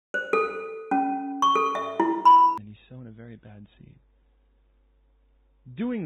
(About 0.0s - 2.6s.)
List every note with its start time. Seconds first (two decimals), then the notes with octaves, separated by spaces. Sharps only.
0.14 C5
0.33 A4
0.91 C#4
1.42 C#6
1.55 A4
1.75 E5
2.00 E4
2.25 B5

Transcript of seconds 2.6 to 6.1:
and he's sown a very bad seed. Doing